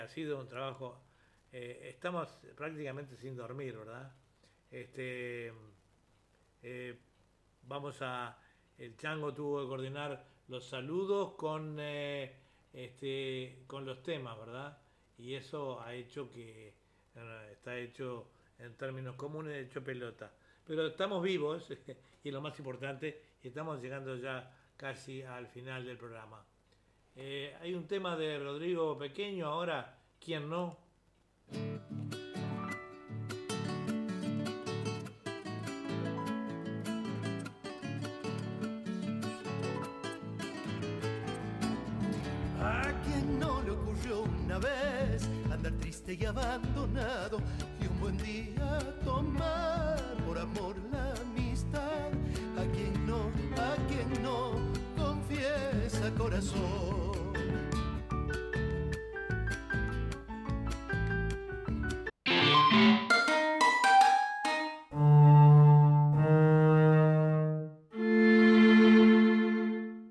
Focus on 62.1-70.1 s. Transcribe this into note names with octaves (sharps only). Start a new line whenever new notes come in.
C4 F4
D3
C6
A3 G4
F5
D#4
B5
G5
G#5
D#4
D3
D#3
A3 F4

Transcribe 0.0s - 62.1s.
ha sido un trabajo, eh, estamos prácticamente sin dormir, ¿verdad? Este, eh, vamos a, el chango tuvo que coordinar los saludos con, este, con los temas, ¿verdad? Y eso ha hecho que, está hecho en términos comunes, hecho pelota. Pero estamos vivos, y lo más importante, y estamos llegando ya casi al final del programa. Eh, hay un tema de Rodrigo Pequeño ahora, ¿quién no? A quien no le ocurrió una vez andar triste y abandonado y un buen día tomar amor la amistad. A quien no, a quien no confiesa corazón.